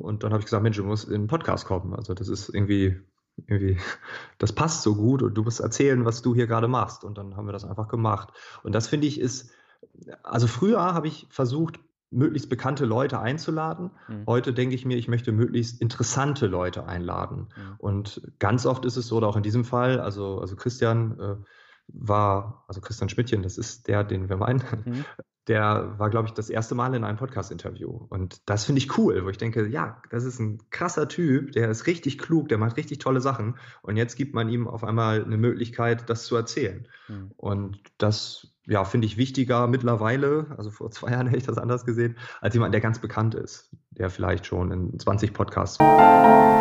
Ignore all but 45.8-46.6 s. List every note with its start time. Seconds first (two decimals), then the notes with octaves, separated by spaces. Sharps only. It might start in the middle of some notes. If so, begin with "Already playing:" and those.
Already playing: D3 A3 D#4 G5 A#5
45.98 C4 F5 A5
46.24 A3 G5 A#5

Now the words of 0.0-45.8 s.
und dann habe ich gesagt, Mensch, du musst in den Podcast kommen. Also das ist irgendwie, irgendwie, das passt so gut und du musst erzählen, was du hier gerade machst. Und dann haben wir das einfach gemacht. Und das finde ich ist, also früher habe ich versucht, möglichst bekannte Leute einzuladen. Mhm. Heute denke ich mir, ich möchte möglichst interessante Leute einladen. Mhm. Und ganz oft ist es so, oder auch in diesem Fall, also, also Christian äh, war, also Christian Schmidtchen, das ist der, den wir meinen, mhm der war, glaube ich, das erste Mal in einem Podcast-Interview. Und das finde ich cool, wo ich denke, ja, das ist ein krasser Typ, der ist richtig klug, der macht richtig tolle Sachen. Und jetzt gibt man ihm auf einmal eine Möglichkeit, das zu erzählen. Mhm. Und das, ja, finde ich wichtiger mittlerweile, also vor zwei Jahren hätte ich das anders gesehen, als jemand, der ganz bekannt ist, der vielleicht schon in 20 Podcasts